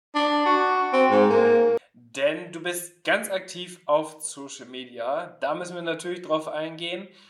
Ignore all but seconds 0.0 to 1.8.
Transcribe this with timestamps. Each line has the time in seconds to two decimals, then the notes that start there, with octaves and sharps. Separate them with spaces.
0.15 D4
0.46 F#4
0.93 C4
1.11 G#2
1.30 A#3